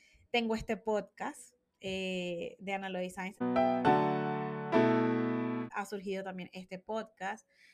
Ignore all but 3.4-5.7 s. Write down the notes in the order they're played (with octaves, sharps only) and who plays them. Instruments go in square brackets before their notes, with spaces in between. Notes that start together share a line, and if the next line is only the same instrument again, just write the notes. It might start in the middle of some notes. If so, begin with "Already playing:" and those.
Already playing: [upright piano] B2 F#3 B3
E5 G5
D3 F#3 A3 F#5 A5
B2 A3 E4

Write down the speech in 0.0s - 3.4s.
Tengo este podcast eh, de Analo Designs.